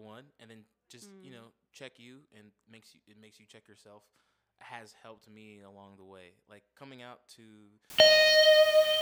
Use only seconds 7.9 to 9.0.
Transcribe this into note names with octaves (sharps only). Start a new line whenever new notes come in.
D#5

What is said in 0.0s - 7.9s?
one, and then just you know check you and makes you it makes you check yourself has helped me along the way. Like coming out to